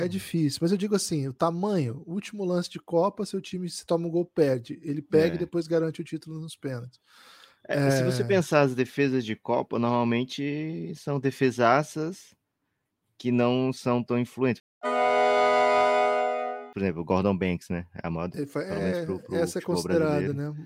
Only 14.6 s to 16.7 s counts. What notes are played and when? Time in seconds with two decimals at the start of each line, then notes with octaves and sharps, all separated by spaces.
14.84 B3 G#4 B4 D#5 F5 F#5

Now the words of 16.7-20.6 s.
Por exemplo, o Gordon Banks, né? É a maior, é, pro, pro essa é considerada, brasileiro. né?